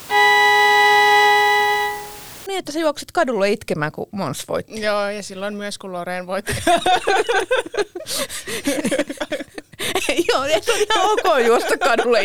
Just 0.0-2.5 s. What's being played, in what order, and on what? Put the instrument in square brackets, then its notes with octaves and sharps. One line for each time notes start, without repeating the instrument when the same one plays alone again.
[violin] G#4 B5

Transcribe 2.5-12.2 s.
niin, että sä juoksit kadulle itkemään, kun Mons voitti? Joo, ja silloin myös kun Loreen voitti. Joo, et on ihan ok juosta kadulle